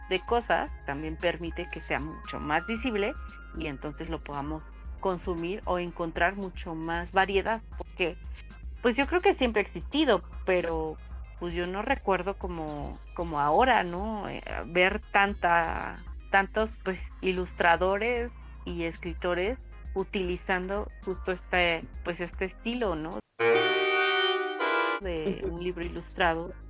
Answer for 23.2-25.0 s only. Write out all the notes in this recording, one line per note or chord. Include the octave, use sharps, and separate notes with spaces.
A#2
D#4 F#4 G4
D4 E4 F4 G#4 A#4 B4